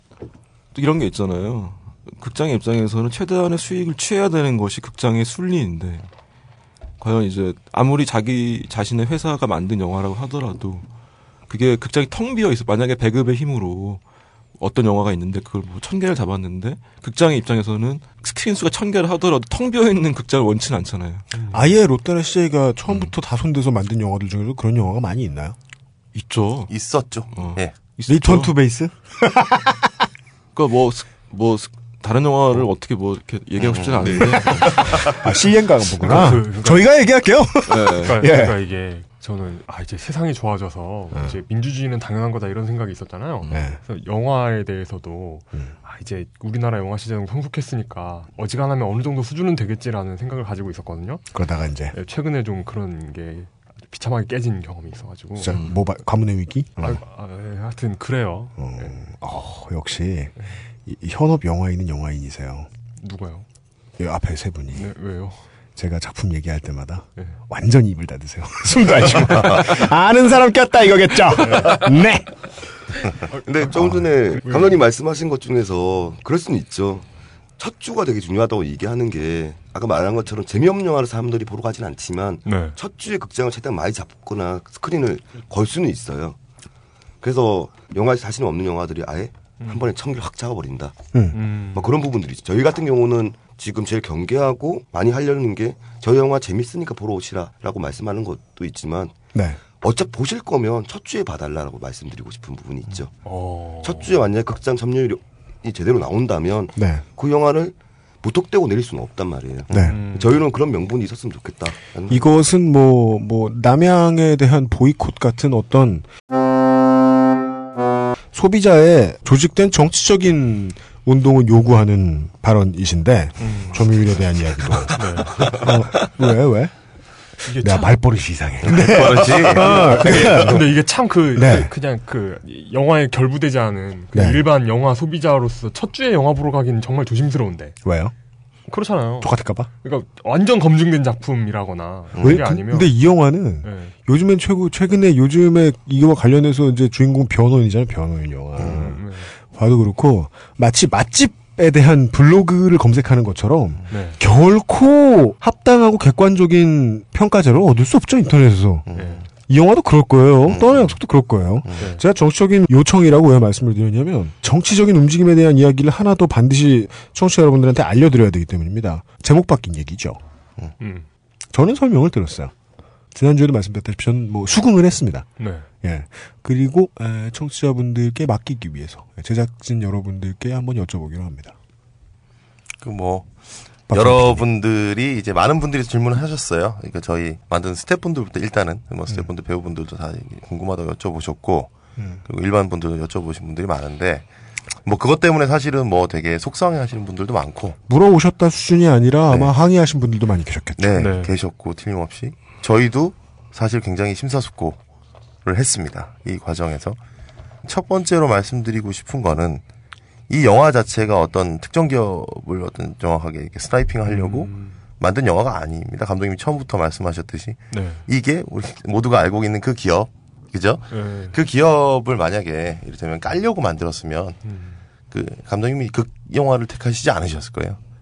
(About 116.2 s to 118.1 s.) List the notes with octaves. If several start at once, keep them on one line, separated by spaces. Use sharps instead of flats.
C3 C4
B2 B3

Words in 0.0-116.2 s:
또 이런 게 있잖아요. 극장의 입장에서는 최대한의 수익을 취해야 되는 것이 극장의 순리인데 과연 이제 아무리 자기 자신의 회사가 만든 영화라고 하더라도 그게 극장이 텅 비어 있어 만약에 배급의 힘으로 어떤 영화가 있는데 그걸 뭐 천 개를 잡았는데 극장의 입장에서는 스크린 수가 천 개를 하더라도 텅 비어 있는 극장을 원치는 않잖아요. 아예 롯데나 CJ가 처음부터 다 손대서 만든 영화들 중에도 그런 영화가 많이 있나요? 있죠. 있었죠. 예. 리턴 투 베이스? 그러니까 뭐, 스- 뭐, 스- 다른 영화를 어떻게 뭐 이렇게 얘기하고 싶지는 않은데. 아, CJ인가 보구나. 그- 저희가 얘기할게요. 그러니까, 예. 그러니까 이게 저는 아 이제 세상이 좋아져서 네. 이제 민주주의는 당연한 거다 이런 생각이 있었잖아요. 그래서 영화에 대해서도 음. 아 이제 우리나라 영화 시장은 성숙했으니까 어지간하면 어느 정도 수준은 되겠지라는 생각을 가지고 있었거든요. 그러다가 이제 예, 최근에 좀 그런 게 비참하게 깨진 경험이 있어가지고. 진짜 모바 가문의 위기? 아, 아, 예, 하여튼 그래요. 어, 역시 이- 이 현업 영화인은 영화인이세요. 누가요? 이 앞에 세 분이. 네, 왜요? 제가 작품 얘기할 때마다 네. 완전히 입을 닫으세요. 숨도 안 쉬고. 아는 사람 꼈다 이거겠죠? 네. 근데 조금 전에 감독님 말씀하신 것 중에서 그럴 수는 있죠. 첫 주가 되게 중요하다고 얘기하는 게 아까 말한 것처럼 재미없는 영화를 사람들이 보러 가진 않지만 네. 첫 주에 극장을 최대한 많이 잡거나 스크린을 걸 수는 있어요. 그래서 영화에 자신 없는 영화들이 아예 한 번에 청기를 확 잡아버린다. 음. 뭐 그런 부분들이 있죠. 저희 같은 경우는 지금 제일 경계하고 많이 하려는 게 저희 영화 재밌으니까 보러 오시라라고 말씀하는 것도 있지만 네. 어차피 보실 거면 첫 주에 봐달라고 말씀드리고 싶은 부분이 있죠. 어. 첫 주에 만약에 극장 점유율이 제대로 나온다면 네. 그 영화를 무턱대고 내릴 수는 없단 말이에요. 네. 저희는 그런 명분이 있었으면 좋겠다. 이것은 뭐, 뭐, 남양에 대한 보이콧 같은 어떤